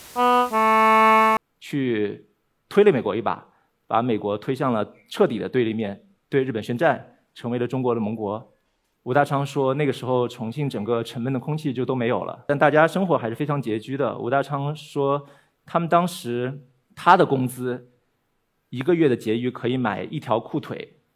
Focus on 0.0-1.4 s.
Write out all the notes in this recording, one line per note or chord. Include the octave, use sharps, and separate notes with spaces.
B3
A3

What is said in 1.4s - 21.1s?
去推了美国一把，把美国推向了彻底的对立面，对日本宣战，成为了中国的盟国。吴大昌说，那个时候重庆整个沉闷的空气就都没有了，但大家生活还是非常拮据的。吴大昌说，他们当时他的工资一个月的结余可以买一条裤腿，